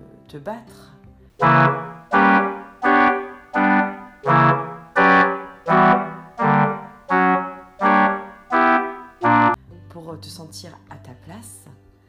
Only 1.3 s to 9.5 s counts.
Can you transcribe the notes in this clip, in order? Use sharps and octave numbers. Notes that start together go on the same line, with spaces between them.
C#3 E3 A#3 E4 B4
G3 A#3 C#4 G4 B4
B3 D4 G4 C#5
G3 B3 D4
C#3 E3 A#3 E4
F#3 C#4 G4 B4 D5
E3 G3 B3 F#4
D3 G3 A#3
F#3 C#4 F#4
G3 A#3 D4 G4 C#5
B3 E4 G4
A#2 A#3 D4